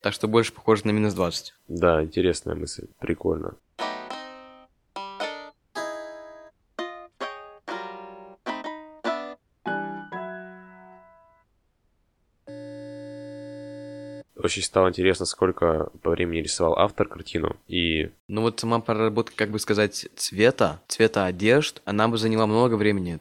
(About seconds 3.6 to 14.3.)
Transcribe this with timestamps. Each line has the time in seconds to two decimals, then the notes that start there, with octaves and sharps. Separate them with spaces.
3.79 F#3 A3 B3 D#4 G4
4.10 C4 D#4
4.96 G3
5.20 D4 A4 A#4 D#5 F#5
5.76 D#4 E4 G#4
6.79 F4 D#5
7.20 G#4 C#5 D#5 E5 G5
7.68 F#3 G3 D4 F4 A#4
8.46 A3 C4 D#4 F#4 B5
8.64 D#4 B5
9.04 B3 D4 B4 C5 E5
9.66 E3 G3 D4 G#5 F#6
10.12 F#3 E5 B5 G#6
12.47 A#2 D4 C#5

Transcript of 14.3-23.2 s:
Очень стало интересно, сколько по времени рисовал автор картину. И... Ну вот сама проработка, как бы сказать, цвета, цвета одежд, она бы заняла много времени.